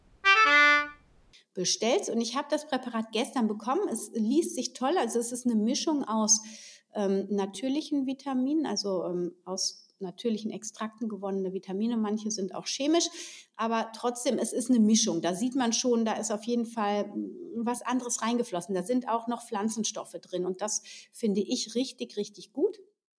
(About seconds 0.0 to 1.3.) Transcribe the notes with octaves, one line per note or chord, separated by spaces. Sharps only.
G4
A4
D4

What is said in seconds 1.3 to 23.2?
bestellst. Und ich habe das Präparat gestern bekommen. Es liest sich toll. Also es ist eine Mischung aus ähm, natürlichen Vitaminen, also ähm, aus natürlichen Extrakten gewonnene Vitamine. Manche sind auch chemisch, aber trotzdem, es ist eine Mischung. Da sieht man schon, da ist auf jeden Fall was anderes reingeflossen. Da sind auch noch Pflanzenstoffe drin und das finde ich richtig, richtig gut.